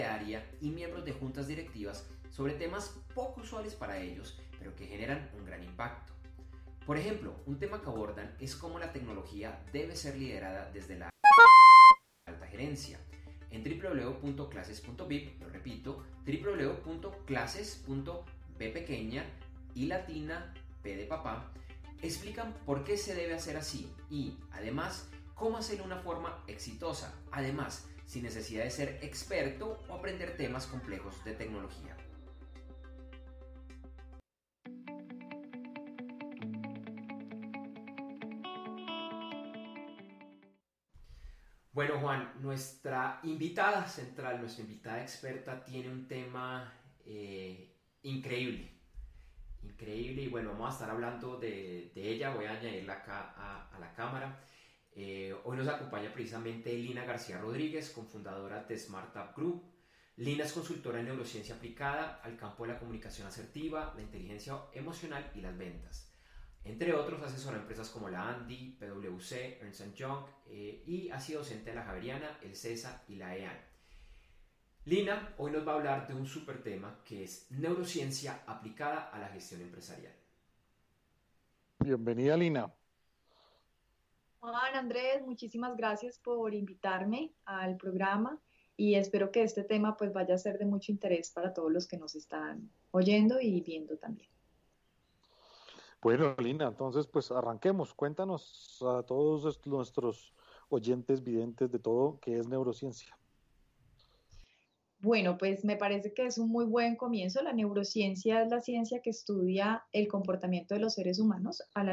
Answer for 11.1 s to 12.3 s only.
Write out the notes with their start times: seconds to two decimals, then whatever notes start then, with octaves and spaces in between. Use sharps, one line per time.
11.25 G#5
11.32 C#6
11.38 A#4
11.45 C6